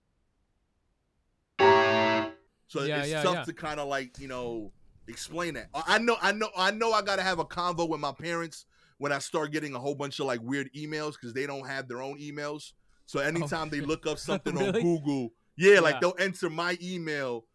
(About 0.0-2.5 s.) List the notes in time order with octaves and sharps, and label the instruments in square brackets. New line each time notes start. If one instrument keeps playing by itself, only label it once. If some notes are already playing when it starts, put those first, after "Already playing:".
[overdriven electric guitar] E4 C#5 [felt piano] G4 A#5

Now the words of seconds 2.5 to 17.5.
So Yeah, it's tough to kind of like, you know, explain that. I know I know I know I got to have a convo with my parents when I start getting a whole bunch of like weird emails cuz they don't have their own emails. So anytime they look up something on Oh, Google, yeah, like they'll enter my email